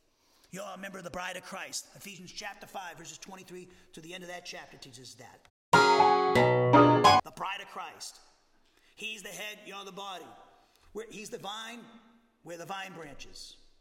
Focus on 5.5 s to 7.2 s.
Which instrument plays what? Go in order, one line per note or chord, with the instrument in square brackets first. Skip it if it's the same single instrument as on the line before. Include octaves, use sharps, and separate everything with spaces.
[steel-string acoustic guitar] F#3 C#4 G#4 [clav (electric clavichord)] A#4 F5 A#5
[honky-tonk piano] F#5 [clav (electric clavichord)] G#5
[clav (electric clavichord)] B1 [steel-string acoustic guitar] B2 [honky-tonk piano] B6
[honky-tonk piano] D4 F4 G#4 [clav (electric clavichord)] A#4 D#5
[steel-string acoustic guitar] G2 G#5 [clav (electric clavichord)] D5 [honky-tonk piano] F#5 B5 C6